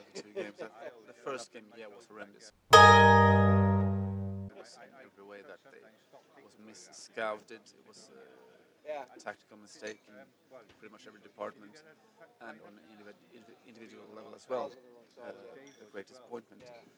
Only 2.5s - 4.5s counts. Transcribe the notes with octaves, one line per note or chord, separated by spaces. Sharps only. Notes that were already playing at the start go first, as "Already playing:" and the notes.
G2 A#4 D#5 G#5